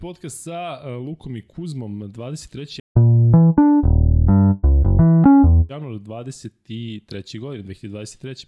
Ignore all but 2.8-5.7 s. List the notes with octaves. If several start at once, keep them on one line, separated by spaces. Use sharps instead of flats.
A#2
E3
D4
D#1
G2
C#2
F#1
E3
C#4
E2